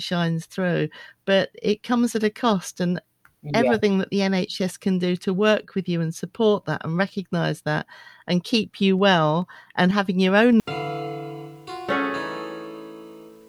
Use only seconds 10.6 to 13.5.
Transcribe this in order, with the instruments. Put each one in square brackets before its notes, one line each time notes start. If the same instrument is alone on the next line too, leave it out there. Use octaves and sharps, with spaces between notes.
[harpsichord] D3 E3 [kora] F5
[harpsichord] F4 F#4
[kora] A3 C#4 G#4
[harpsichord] E3 D#4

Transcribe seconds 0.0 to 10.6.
shines through. But it comes at a cost, and Yeah. everything that the NHS can do to work with you and support that and recognize that and keep you well and having your own